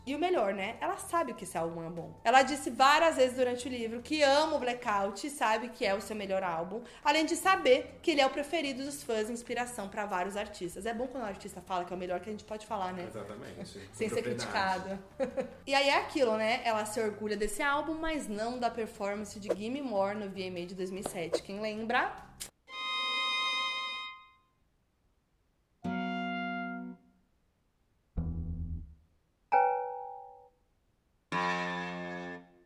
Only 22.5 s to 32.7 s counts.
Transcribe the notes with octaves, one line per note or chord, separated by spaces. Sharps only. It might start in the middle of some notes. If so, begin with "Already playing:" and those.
C6 D#6
F#3 B3 F5
D1 E2 E3
B4 C#5 G5 G#5 A#5
F2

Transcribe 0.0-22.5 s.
E o melhor, né? Ela sabe que esse álbum é bom. Ela disse várias vezes durante o livro que ama o Blackout e sabe que é o seu melhor álbum, além de saber que ele é o preferido dos fãs inspiração para vários artistas. É bom quando o artista fala que é o melhor que a gente pode falar, né? Exatamente. Sem ser criticado. e aí é aquilo, né? Ela se orgulha desse álbum, mas não da performance de Gimme More no VMA de 2007. Quem lembra?